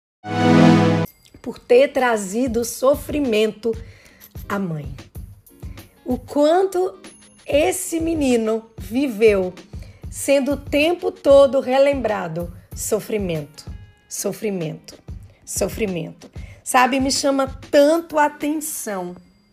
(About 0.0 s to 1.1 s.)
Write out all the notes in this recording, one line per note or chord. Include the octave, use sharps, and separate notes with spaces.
G#2 E3 B3 F#5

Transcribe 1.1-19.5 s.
por ter trazido sofrimento à mãe. O quanto esse menino viveu sendo o tempo todo relembrado sofrimento, sofrimento, sofrimento. Sabe, me chama tanto a atenção